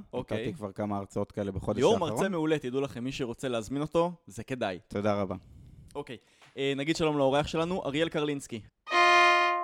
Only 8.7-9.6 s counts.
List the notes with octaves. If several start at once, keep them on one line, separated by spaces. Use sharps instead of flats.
F4 D#5